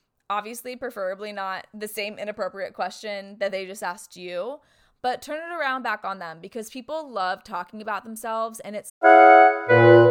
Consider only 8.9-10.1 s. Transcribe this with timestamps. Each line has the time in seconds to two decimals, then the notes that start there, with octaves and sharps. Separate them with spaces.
9.04 E4 G#4 C#5 F5 F#5
9.69 A#2 B4